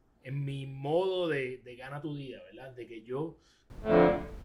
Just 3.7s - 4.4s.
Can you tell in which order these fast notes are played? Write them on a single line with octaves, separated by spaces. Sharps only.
A2 F2 D3